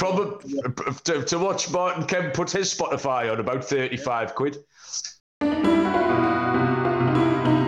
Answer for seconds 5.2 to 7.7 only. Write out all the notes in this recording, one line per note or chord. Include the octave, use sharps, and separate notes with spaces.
D4
D#4
G3 E4
F#4
F4
B2
F#4
C3 F#4
F4
C3
D#4
E4
C3 D#4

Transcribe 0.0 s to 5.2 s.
Probably to, to watch Martin Kemp put his Spotify on about 35 quid.